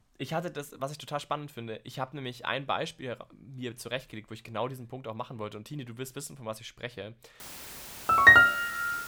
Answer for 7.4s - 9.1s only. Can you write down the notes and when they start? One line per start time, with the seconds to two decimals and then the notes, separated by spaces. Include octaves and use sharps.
8.09 E6
8.18 C#6
8.27 A#6
8.36 F6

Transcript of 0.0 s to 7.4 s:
ich hatte das, was ich total spannend finde. Ich habe nämlich ein Beispiel mir zurechtgelegt, wo ich genau diesen Punkt auch machen wollte. Und Tini, du wirst wissen, von was ich spreche.